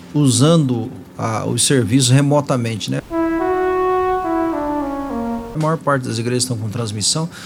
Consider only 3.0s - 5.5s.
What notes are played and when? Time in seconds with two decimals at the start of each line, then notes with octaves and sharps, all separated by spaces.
3.12 E4
3.40 F#4
4.24 E4
4.54 D4
4.82 C#4
5.10 A#3